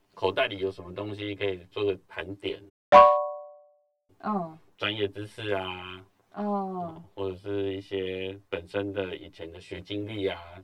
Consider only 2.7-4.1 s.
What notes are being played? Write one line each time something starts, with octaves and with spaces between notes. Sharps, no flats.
D5 F#5 B5 C#6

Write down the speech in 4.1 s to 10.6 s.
嗯，专业知识啊。哦，或者是一些本身的以前的学经历啊，